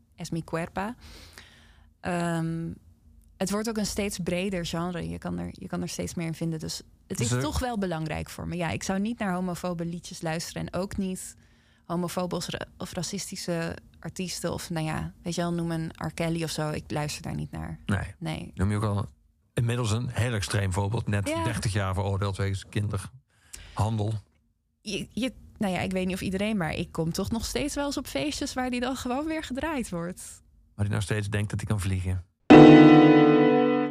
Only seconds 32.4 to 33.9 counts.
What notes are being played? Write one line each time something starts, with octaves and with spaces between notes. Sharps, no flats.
D3 D#3 B3 F4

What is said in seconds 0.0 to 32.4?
es mi cuerpa. Ehm, het wordt ook een steeds breder genre. Je kan er, je kan er steeds meer in vinden. Dus het is Dus er- toch wel belangrijk voor me. Ja, ik zou niet naar homofobe liedjes luisteren. En ook niet homofobe of racistische artiesten. Of nou ja, weet je wel, noem een R. Kelly of zo. Ik luister daar niet naar. Nee. Nee. Noem je ook al inmiddels een heel extreem voorbeeld. Net Ja. 30 jaar veroordeeld wegens kinderhandel. Je, je, nou ja, ik weet niet of iedereen, maar ik kom toch nog steeds wel eens op feestjes waar die dan gewoon weer gedraaid wordt. Maar die nog steeds denkt dat hij kan vliegen.